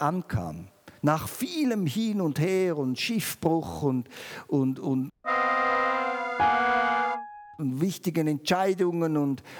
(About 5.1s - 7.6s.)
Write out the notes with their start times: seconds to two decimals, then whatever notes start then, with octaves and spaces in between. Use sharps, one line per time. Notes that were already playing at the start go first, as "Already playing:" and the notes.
5.27 B3 C4 D#5 F5
6.40 A#3 F#5 G#5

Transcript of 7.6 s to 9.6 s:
und wichtigen Entscheidungen und,